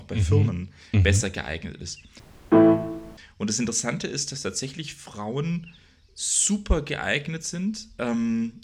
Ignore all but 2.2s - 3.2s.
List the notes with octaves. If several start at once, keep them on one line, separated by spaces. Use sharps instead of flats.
A2 E3 A3 E4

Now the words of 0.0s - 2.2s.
bei mhm. Firmen, mhm. besser geeignet ist.